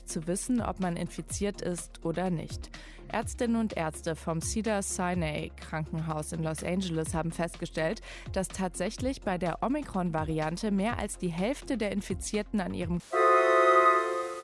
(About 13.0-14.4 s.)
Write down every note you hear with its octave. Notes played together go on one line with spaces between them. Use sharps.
F4 F#4 A4 C5 E5 D#6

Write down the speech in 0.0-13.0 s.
zu wissen, ob man infiziert ist oder nicht. Ärztinnen und Ärzte vom Cedar Sinai Krankenhaus in Los Angeles haben festgestellt, dass tatsächlich bei der Omikron-Variante mehr als die Hälfte der Infizierten an ihrem